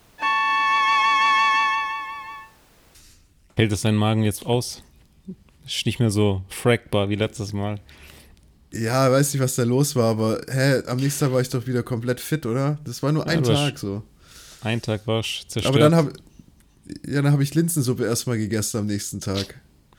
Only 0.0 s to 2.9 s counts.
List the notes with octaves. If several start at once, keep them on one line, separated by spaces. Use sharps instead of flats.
A5 C#6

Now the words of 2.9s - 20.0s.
Hält es deinen Magen jetzt aus? Ist nicht mehr so frackbar wie letztes Mal. Ja, weiß nicht, was da los war, aber hä, am nächsten Tag war ich doch wieder komplett fit, oder? Das war nur ja, ein Tag so. Ein Tag war ich zerstört. Aber dann habe ja, dann habe ich Linsensuppe erstmal gegessen am nächsten Tag.